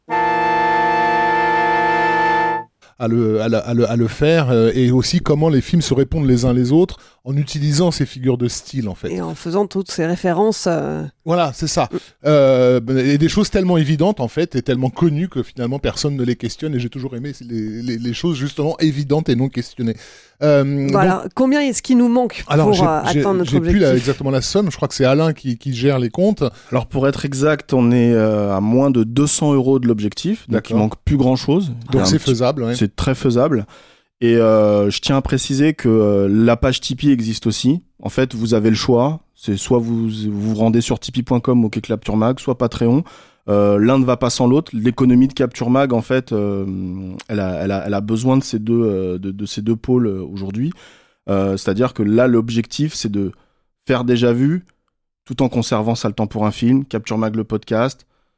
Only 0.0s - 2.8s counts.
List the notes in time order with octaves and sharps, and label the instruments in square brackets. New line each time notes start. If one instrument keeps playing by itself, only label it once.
[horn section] A#2 E3 A#3 A5